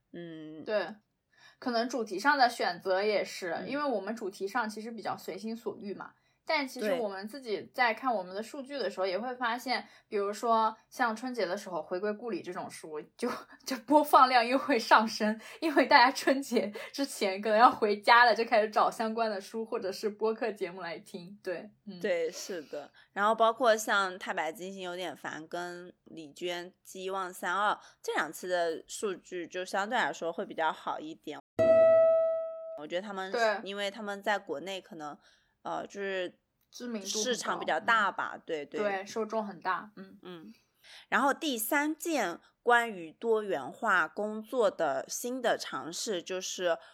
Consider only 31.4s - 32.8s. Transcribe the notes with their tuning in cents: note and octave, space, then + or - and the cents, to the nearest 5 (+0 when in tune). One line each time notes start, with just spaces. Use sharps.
E5 -20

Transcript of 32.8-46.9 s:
我觉得他们对因为他们在国内可能呃就是知名度市场比较嗯大吧，对对对，受众很大。嗯嗯。然后第三件关于多元化工作的新的尝试，就是